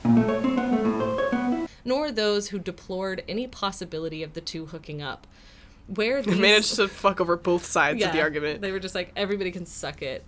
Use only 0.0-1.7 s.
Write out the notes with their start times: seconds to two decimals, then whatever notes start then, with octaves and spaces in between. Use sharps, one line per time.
0.05 A#2
0.17 A3
0.29 C#5
0.44 C4
0.57 B3
0.72 A3
0.85 A2
1.00 C5
1.18 C#5
1.32 B3
1.52 E4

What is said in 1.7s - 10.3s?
nor those who deplored any possibility of the two hooking up. Where these Managed to fuck over both sides of the argument. they were just like everybody can suck it.